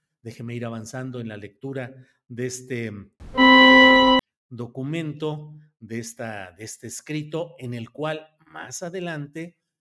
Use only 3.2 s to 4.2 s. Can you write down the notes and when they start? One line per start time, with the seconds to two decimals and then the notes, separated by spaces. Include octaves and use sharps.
3.35 C4 B5